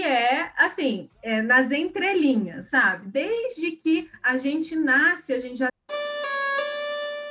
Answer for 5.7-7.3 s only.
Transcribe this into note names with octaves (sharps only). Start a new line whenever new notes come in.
D5
C#5
D5